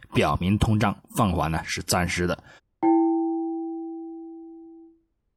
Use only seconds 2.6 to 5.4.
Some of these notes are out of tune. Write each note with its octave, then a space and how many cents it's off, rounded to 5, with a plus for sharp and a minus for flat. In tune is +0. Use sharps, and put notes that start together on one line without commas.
E4 +0 G5 +5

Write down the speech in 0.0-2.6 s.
表明通胀放缓呢是暂时的，